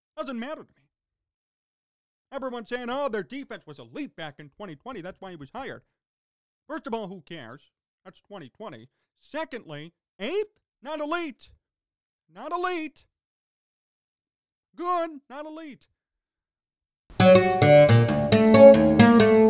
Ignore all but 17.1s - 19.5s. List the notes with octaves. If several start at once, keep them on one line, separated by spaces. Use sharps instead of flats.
F#3
F#4
D3
A#2
D2
A3
C#4
D#2
A#3
A3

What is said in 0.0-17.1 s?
doesn't matter to me. Everyone's saying, oh, their defense was elite back in 2020. That's why he was hired. First of all, who cares? That's 2020. Secondly, eighth, not elite. Not elite. Good, not elite.